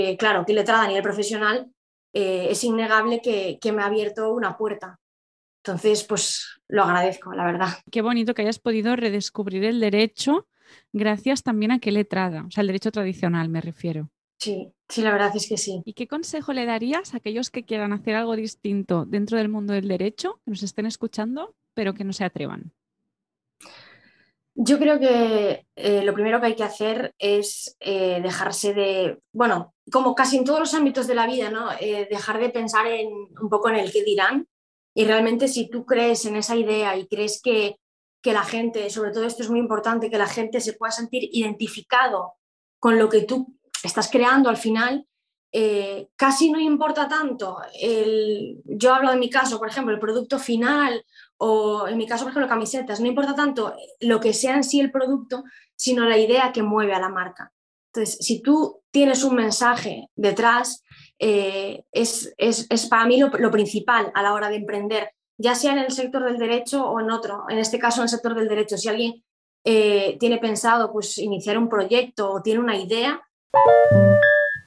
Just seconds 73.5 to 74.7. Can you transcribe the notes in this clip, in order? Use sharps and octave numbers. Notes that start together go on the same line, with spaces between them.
C#5 A5 B5
A#4 D5 F5
A2 G3
G#6 A6